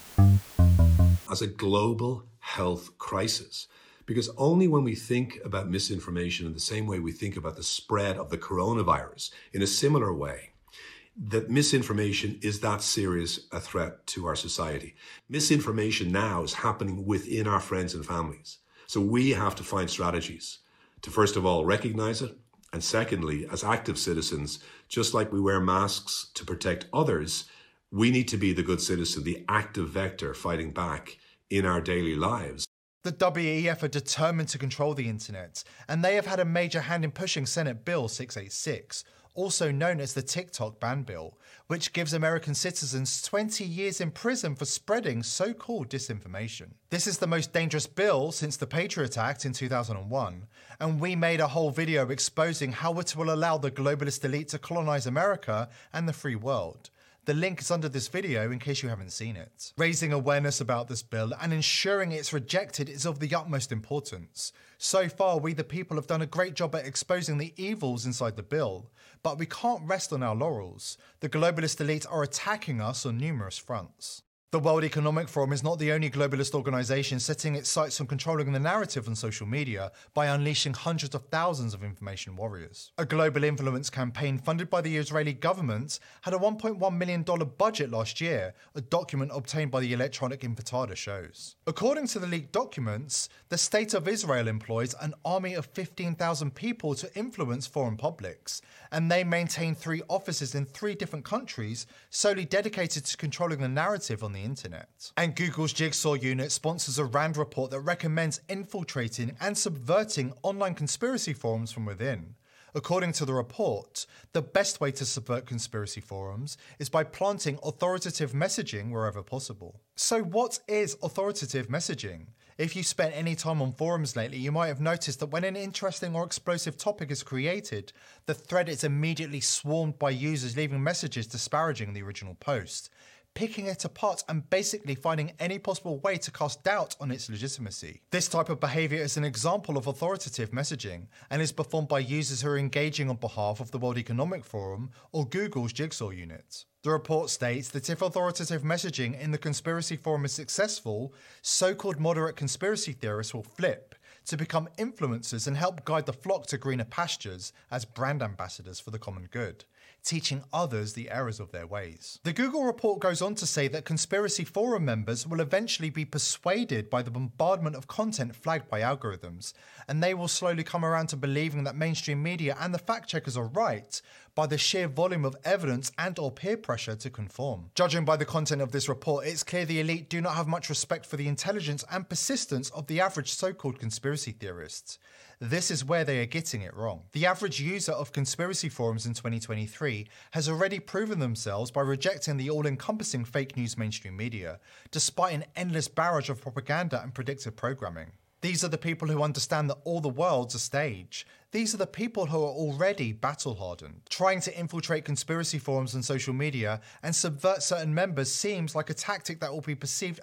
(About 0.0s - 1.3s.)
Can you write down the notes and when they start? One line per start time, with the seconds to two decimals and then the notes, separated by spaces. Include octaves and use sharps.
0.18 G2
0.59 F2
0.79 E2
0.99 F2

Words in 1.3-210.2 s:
as a global health crisis. Because only when we think about misinformation in the same way we think about the spread of the coronavirus in a similar way, that misinformation is that serious a threat to our society. Misinformation now is happening within our friends and families. So we have to find strategies to first of all recognize it. And secondly, as active citizens, just like we wear masks to protect others, we need to be the good citizen, the active vector fighting back in our daily lives. The WEF are determined to control the internet, and they have had a major hand in pushing Senate Bill 686, also known as the TikTok ban bill, which gives American citizens 20 years in prison for spreading so called disinformation. This is the most dangerous bill since the Patriot Act in 2001, and we made a whole video exposing how it will allow the globalist elite to colonize America and the free world. The link is under this video in case you haven't seen it. Raising awareness about this bill and ensuring it's rejected is of the utmost importance. So far, we the people have done a great job at exposing the evils inside the bill, but we can't rest on our laurels. The globalist elite are attacking us on numerous fronts. The World Economic Forum is not the only globalist organization setting its sights on controlling the narrative on social media by unleashing hundreds of thousands of information warriors. A global influence campaign funded by the Israeli government had a $1.1 million budget last year, a document obtained by the Electronic Intifada shows. According to the leaked documents, the State of Israel employs an army of 15,000 people to influence foreign publics, and they maintain three offices in three different countries solely dedicated to controlling the narrative on the the internet. And Google's Jigsaw unit sponsors a RAND report that recommends infiltrating and subverting online conspiracy forums from within. According to the report, the best way to subvert conspiracy forums is by planting authoritative messaging wherever possible. So, what is authoritative messaging? If you spent any time on forums lately, you might have noticed that when an interesting or explosive topic is created, the thread is immediately swarmed by users leaving messages disparaging the original post picking it apart and basically finding any possible way to cast doubt on its legitimacy. This type of behavior is an example of authoritative messaging and is performed by users who are engaging on behalf of the World Economic Forum or Google's Jigsaw unit. The report states that if authoritative messaging in the conspiracy forum is successful, so called moderate conspiracy theorists will flip to become influencers and help guide the flock to greener pastures as brand ambassadors for the common good teaching others the errors of their ways. The Google report goes on to say that conspiracy forum members will eventually be persuaded by the bombardment of content flagged by algorithms, and they will slowly come around to believing that mainstream media and the fact checkers are right by the sheer volume of evidence and or peer pressure to conform. Judging by the content of this report, it's clear the elite do not have much respect for the intelligence and persistence of the average so-called conspiracy theorists. This is where they are getting it wrong. The average user of conspiracy forums in 2023 has already proven themselves by rejecting the all fake news mainstream media, despite an endless barrage of propaganda and predictive programming. These are the people who understand that all the world's a stage. These are the people who are already battle hardened. Trying to infiltrate conspiracy forums and social media and subvert certain members seems like a tactic that will be perceived